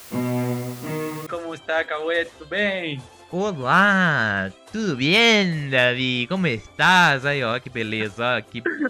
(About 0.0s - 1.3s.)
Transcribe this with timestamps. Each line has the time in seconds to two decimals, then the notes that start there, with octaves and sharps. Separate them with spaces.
0.11 B2
0.84 D#3